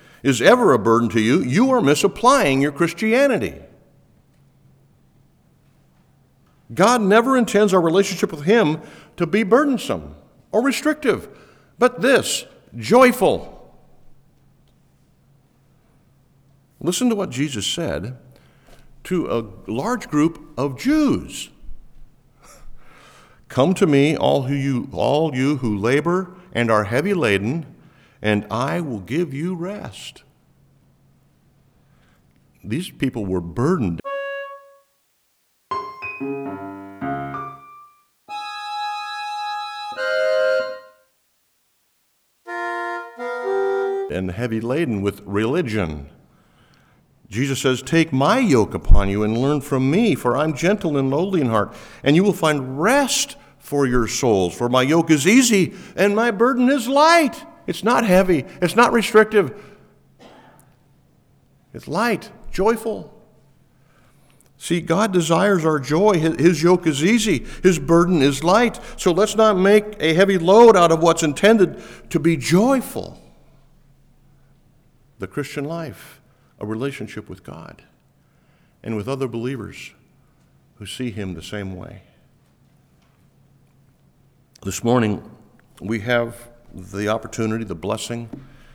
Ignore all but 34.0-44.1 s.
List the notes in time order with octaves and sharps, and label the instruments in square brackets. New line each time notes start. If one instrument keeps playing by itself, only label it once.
[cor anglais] C#5
[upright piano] C6
D#7
C#3
G2
C#2
D6
[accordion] G#5 D#6 E6
C5 D#5 F6 F#6
[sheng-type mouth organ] F4 A#4
[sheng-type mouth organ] B3 A#4 [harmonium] F5
[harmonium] G4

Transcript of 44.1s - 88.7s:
and heavy laden with religion. Jesus says, Take my yoke upon you and learn from me, for I'm gentle and lowly in heart, and you will find rest for your souls. For my yoke is easy and my burden is light. It's not heavy, it's not restrictive. It's light, joyful. See, God desires our joy. His yoke is easy, His burden is light. So let's not make a heavy load out of what's intended to be joyful. The Christian life, a relationship with God and with other believers who see Him the same way. This morning, we have the opportunity, the blessing,